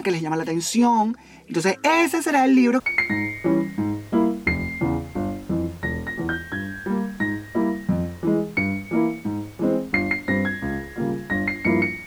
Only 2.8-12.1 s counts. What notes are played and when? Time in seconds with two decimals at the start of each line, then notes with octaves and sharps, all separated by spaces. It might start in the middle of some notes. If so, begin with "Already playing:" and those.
2.86 C#7
2.98 C7
3.10 G#2 A#6
3.44 E3 G3 C#4
3.78 G#2
4.12 G3 A#3 E4
4.47 F1 C7
4.81 E2 C#3
5.15 G1
5.49 F2 E3
5.83 E1 A#6
6.07 A#6
6.17 E2 E3
6.29 G6
6.52 G2 G#6
6.86 G3 A#3
7.20 G#2 A#6
7.55 G3 A#3 E4
7.89 F2
8.23 E3 G#3
8.57 G2 C#7
8.91 E3 A#3 E4
9.25 G#2
9.59 E3 G#3 C4
9.93 G1 C7
10.11 C7
10.28 G2 G3 C4 A#6
10.45 G#6
10.62 C#2
10.96 C#3 G3 A#3 F4
11.30 G1 A#6
11.48 C7
11.65 G2 F3 A#3 E4 C#7
11.82 C#7